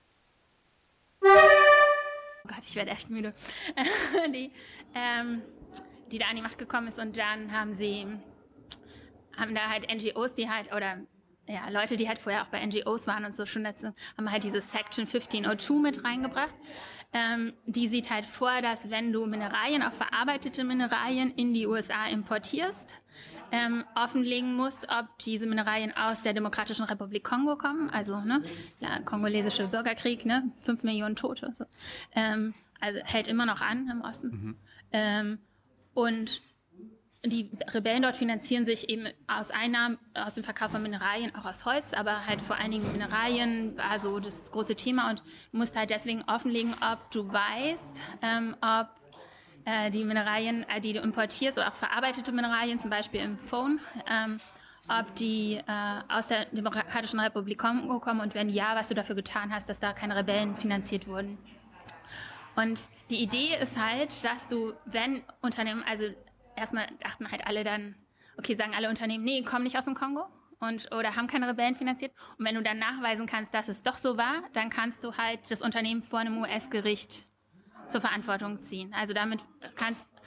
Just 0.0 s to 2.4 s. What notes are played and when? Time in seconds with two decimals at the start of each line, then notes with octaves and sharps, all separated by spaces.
1.24 G4
1.35 D#5
1.46 D5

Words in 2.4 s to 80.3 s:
Gott, ich werde echt müde, die, ähm, die da an die Macht gekommen ist. Und dann haben sie, haben da halt NGOs, die halt, oder ja, Leute, die halt vorher auch bei NGOs waren und so schon dazu, haben halt diese Section 1502 mit reingebracht. Ähm, die sieht halt vor, dass wenn du Mineralien, auch verarbeitete Mineralien in die USA importierst, ähm, offenlegen musst, ob diese Mineralien aus der Demokratischen Republik Kongo kommen, also ne, ja, kongolesische Bürgerkrieg, ne, fünf Millionen Tote, so. ähm, also hält immer noch an im Osten. Mhm. Ähm, und die Rebellen dort finanzieren sich eben aus Einnahmen, aus dem Verkauf von Mineralien, auch aus Holz, aber halt vor allen Dingen Mineralien war so das große Thema und musst halt deswegen offenlegen, ob du weißt, ähm, ob äh, die Mineralien, äh, die du importierst oder auch verarbeitete Mineralien, zum Beispiel im Phone, ähm, ob die äh, aus der Demokratischen Republik Kongo kommen und wenn ja, was du dafür getan hast, dass da keine Rebellen finanziert wurden. Und die Idee ist halt, dass du, wenn Unternehmen, also erstmal dachten halt alle dann, okay, sagen alle Unternehmen, nee, kommen nicht aus dem Kongo und oder haben keine Rebellen finanziert. Und wenn du dann nachweisen kannst, dass es doch so war, dann kannst du halt das Unternehmen vor einem US-Gericht zur Verantwortung ziehen. Also damit kannst,